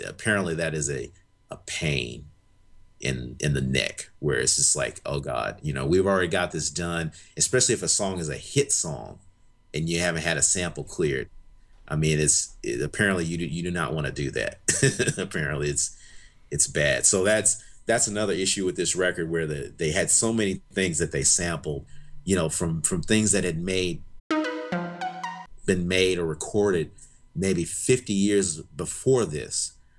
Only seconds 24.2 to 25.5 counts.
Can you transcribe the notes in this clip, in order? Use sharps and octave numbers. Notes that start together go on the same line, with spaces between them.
D#4
B4
F3
F#5
A#5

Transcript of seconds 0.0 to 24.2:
Apparently that is a a pain in in the neck where it's just like oh god you know we've already got this done especially if a song is a hit song and you haven't had a sample cleared. I mean it's it, apparently you do, you do not want to do that. Apparently it's it's bad. So that's that's another issue with this record where the, they had so many things that they sampled you know from from things that had made